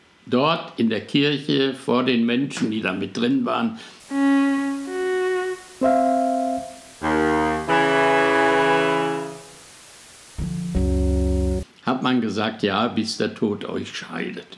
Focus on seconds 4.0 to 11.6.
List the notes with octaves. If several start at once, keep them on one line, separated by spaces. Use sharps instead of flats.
C#4
F#4
C4 C5 E5 F5
D#2
C#3 E3
D3 F3
C#2 F#2 F#3 C#4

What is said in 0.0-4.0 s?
dort in der Kirche vor den Menschen, die da mit drin waren,